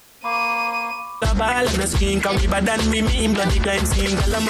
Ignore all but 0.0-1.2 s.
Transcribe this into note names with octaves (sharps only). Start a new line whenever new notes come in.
A#3 B5 C#6 D6 D#7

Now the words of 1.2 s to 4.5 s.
are ball and a skin, can we bad than me, me, in bloody crime scene, girl, I'm